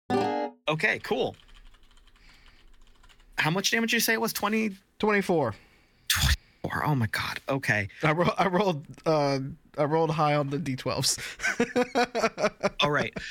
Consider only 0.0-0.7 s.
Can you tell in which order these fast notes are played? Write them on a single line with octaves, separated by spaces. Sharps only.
B3 G4 D4 A#3 G#4